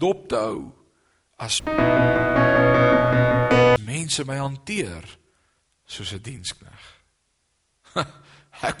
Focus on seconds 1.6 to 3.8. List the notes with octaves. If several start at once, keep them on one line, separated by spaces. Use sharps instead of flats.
D#4
B2 E4
B2
B2
B2 C#4
B2
B2
B2
B2
B2
B2 B3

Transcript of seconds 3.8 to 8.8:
mense my hanteer soos 'n dienskneg. ek